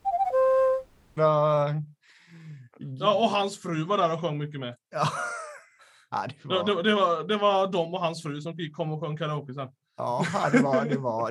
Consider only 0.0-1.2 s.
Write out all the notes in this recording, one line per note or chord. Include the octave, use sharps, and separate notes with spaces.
G5
F5
G5
F#5
C5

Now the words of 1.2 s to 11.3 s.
några... Ja, och hans fru var där och sjöng mycket med. Ja. Ja, det var, det, det, var, det var de och hans fru som gick- kom och sjöng karaoke sen. ja, det, var, det, var,